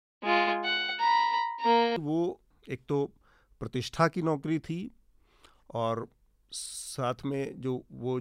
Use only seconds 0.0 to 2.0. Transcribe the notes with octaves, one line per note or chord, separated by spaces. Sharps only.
G#3 F4
F#5
A#5 B5
A#3 A#5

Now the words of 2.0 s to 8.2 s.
वो एक तो प्रतिष्ठा की नौकरी थी और साथ में जो, वो